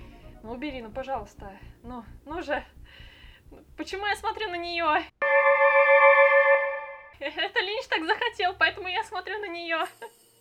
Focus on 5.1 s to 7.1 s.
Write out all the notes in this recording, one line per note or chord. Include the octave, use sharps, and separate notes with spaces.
C#5 A5 C6 D6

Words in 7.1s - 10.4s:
Это Линч так захотел, поэтому я смотрю на нее.